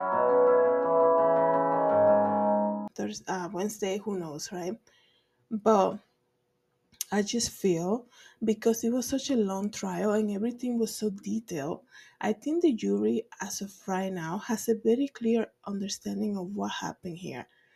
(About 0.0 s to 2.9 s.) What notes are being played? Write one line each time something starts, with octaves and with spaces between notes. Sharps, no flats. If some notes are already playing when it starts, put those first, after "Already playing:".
Already playing: F#3 C#4 E4
B2
C#4
E4
C#3
E3
E3
C#3
C#3
C#3
D#3
G#2
G#2
D#3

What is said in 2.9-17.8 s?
Thursday, uh, Wednesday, who knows, right? But I just feel because it was such a long trial and everything was so detailed, I think the jury, as of right now, has a very clear understanding of what happened here.